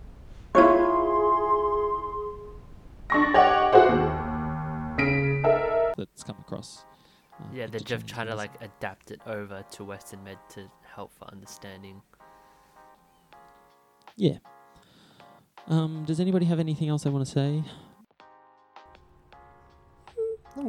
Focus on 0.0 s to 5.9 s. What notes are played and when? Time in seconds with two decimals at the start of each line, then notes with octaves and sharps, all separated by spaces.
0.55 E4 F4 G#4 C#5 C6
3.10 D4 C#6 A#6
3.34 G4 C#5 D#5 F#5 G5 D6
3.73 E4 F#4 G#4 C5 F#5
3.89 D#2
4.98 C#3 B6 D7
5.43 D#4 A4 A#4 E5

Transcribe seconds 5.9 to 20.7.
that's come across. uh, Yeah, they're just trying to like adapt it over to Western med to help for understanding. yeah. Um, does anybody have anything else they want to say? I'm